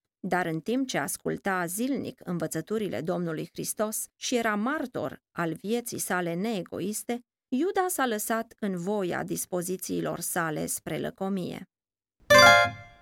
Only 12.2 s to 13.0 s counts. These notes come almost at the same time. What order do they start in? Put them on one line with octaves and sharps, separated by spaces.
D5 C5 D6 F5 G#5